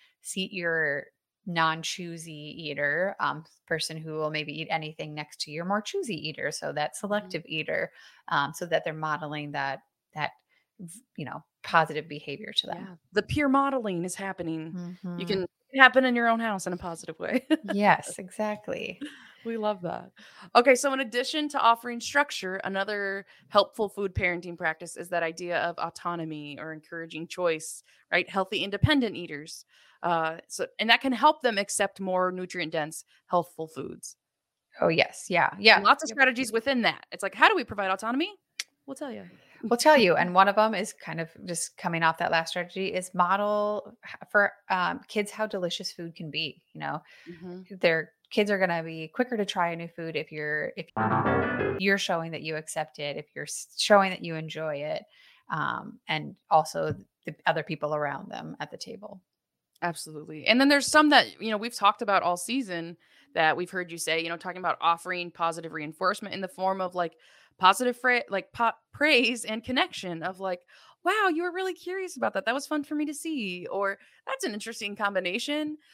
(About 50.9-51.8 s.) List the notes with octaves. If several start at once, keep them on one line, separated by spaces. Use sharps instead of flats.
A2 F3 G#3 A3
A2 C#3 E3 F3
C2 F#2 A#3 B3 C#4 A5
B3 D4 B4 E5
G1 G#4 C5 G#5